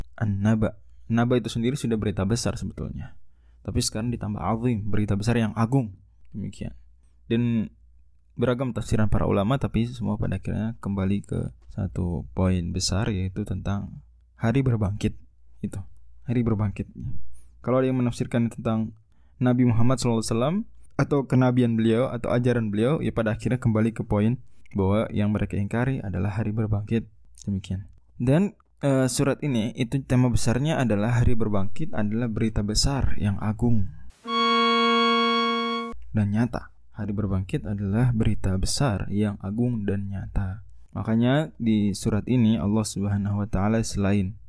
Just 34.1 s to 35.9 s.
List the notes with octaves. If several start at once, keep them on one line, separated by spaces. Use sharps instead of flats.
A#3 C#6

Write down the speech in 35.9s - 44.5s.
dan nyata. Hari berbangkit adalah berita besar yang agung dan nyata. Makanya di surat ini Allah Subhanahu wa taala selain